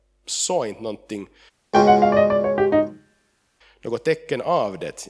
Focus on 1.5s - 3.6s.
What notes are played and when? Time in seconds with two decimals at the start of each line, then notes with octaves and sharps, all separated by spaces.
1.74 C#2 B2 G#3 C#4 F4 G5
1.87 F#5
2.02 F5
2.12 D5
2.16 D#5
2.30 D5
2.44 C#5
2.58 G4
2.72 D#4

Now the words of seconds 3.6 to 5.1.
något tecken av det.